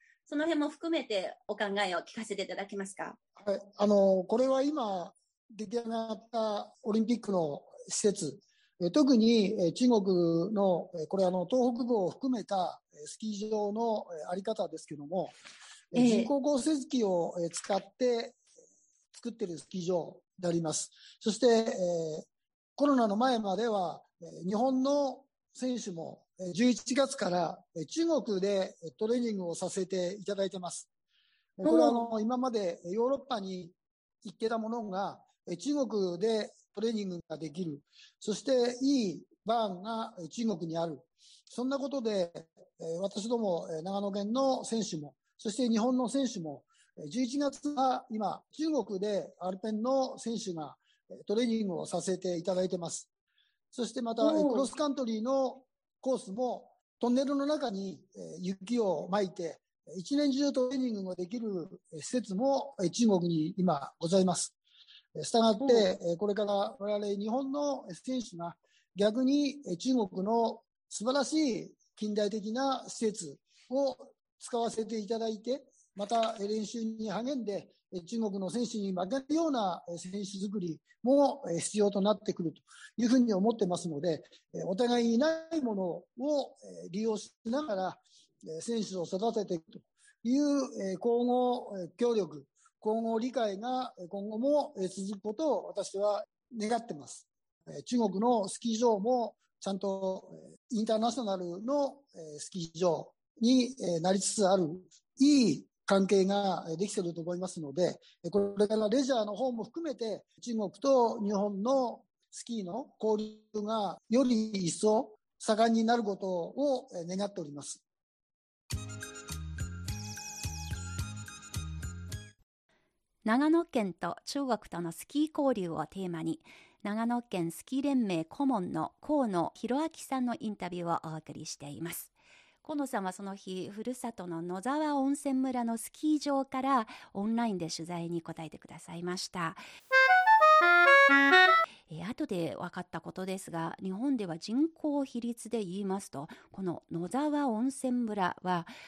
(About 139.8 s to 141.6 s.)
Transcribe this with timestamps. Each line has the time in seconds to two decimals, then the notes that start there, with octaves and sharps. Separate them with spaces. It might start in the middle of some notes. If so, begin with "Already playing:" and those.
139.92 C5
140.08 F#5
140.26 A5
140.41 D#5
140.61 F4
140.86 C#5
141.09 C#4
141.31 F#4
141.47 E5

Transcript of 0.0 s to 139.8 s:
その辺も含めてお考えを聞かせていただけますか？はい。あの、これは今、出来上がったオリンピックの施設、特に中国の、これあの、東北部を含めたスキー場のあり方ですけども、えー、人工降雪機を使って作っているスキー場であります。そして、えー、コロナの前までは、日本の選手も11月から中国でトレーニングをさせていただいてます。これはあの今までヨーロッパに行ってたものが中国でトレーニングができる。そしていいバーンが中国にある。そんなことで私ども長野県の選手も、そして日本の選手も 11月は今中国でアルペンの選手が トレーニングをさせていただいてます。そしてまた、クロスカントリーのコースも、トンネルの中に雪を巻いて、一年中トレーニングができる施設も中国に今ございます。したがって、これから我々日本の選手が逆に中国の素晴らしい近代的な施設を使わせていただいて、また練習に励んで、中国の選手に負けるような選手作りも必要となってくるというふうに思ってますので、お互いにないものを利用しながら選手を育てていくという交互協力、交互理解が今後も続くことを私は願ってます。中国のスキー場もちゃんとインターナショナルのスキー場になりつつあるいい関係ができていると思いますので、これからレジャーの方も含めて中国と日本のスキーの交流がより一層盛んになることを願っております。長野県と中国とのスキー交流をテーマに、長野県スキー連盟顧問の河野博明さんのインタビューをお送りしています。河野さんはその日、ふるさとの野沢温泉村のスキー場からオンラインで取材に答えてくださいました。